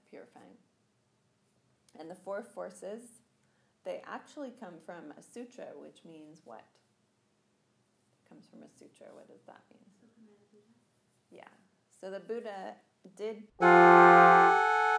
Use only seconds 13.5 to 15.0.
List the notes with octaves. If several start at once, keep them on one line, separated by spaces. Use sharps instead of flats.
F3 F4 G4 A4 F#5 G#5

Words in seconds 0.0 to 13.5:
purifying. And the four forces, they actually come from a sutra, which means what? It Comes from a sutra. What does that mean? Spoken by the Buddha. Yeah. So the Buddha did